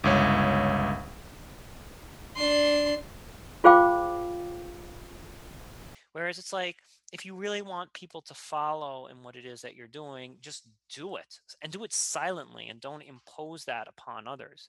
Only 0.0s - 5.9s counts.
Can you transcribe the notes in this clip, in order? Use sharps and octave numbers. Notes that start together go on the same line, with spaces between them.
G1 C#2 C#5
D4 C6
F4 G#4 C5 F5 G5 D6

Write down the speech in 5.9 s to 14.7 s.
Whereas it's like if you really want people to follow in what it is that you're doing just do it and do it silently and don't impose that upon others.